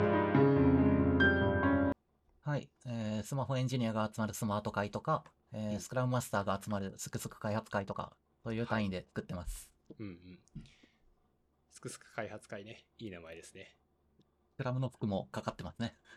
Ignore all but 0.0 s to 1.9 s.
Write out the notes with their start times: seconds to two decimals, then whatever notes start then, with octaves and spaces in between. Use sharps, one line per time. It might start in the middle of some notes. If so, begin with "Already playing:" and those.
Already playing: G2 F3 G#3
0.13 D#4
0.34 C#3
0.56 F2
0.77 G#3
0.99 F2
1.20 G3 G6
1.41 G2
1.63 C#4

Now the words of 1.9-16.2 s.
はい。えースマホエンジニアが集まるスマート会とか、えーうんスクラムマスターが集まるスクスク開発会とか、そういう単位で作ってます。うんうん。すくすく開発会ね。いい名前ですね。スクラムの服もかかってますね。